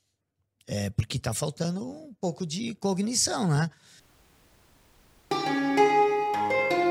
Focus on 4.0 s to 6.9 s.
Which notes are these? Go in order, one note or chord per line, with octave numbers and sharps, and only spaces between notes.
G4
C#4
G#4
G#2
C5
F4